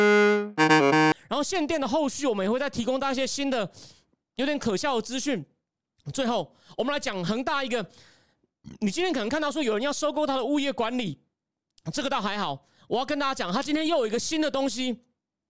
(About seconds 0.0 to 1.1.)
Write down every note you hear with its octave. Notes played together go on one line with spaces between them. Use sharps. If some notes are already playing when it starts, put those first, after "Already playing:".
Already playing: G#3
D#3
D#3
C#3
D#3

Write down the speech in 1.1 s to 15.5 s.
然后限电的后续，我们也会再提供大家一些新的有点可笑的资讯。最后，我们来讲恒大一个，你今天可能看到说有人要收购他的物业管理，这个倒还好。我要跟大家讲，他今天又有一个新的东西